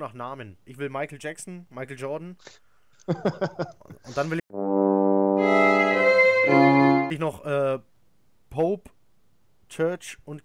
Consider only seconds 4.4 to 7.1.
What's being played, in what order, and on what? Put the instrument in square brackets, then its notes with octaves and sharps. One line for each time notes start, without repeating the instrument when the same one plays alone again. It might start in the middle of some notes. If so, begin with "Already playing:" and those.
[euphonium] G2
[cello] G#4 E5
C5
[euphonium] C#3 [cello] F4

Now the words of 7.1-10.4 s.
ich noch äh, Pope, Church und